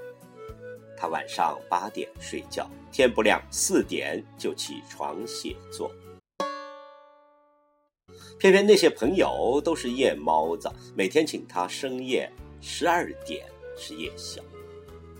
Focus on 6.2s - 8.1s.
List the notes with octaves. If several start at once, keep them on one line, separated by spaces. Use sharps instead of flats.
D4 C#5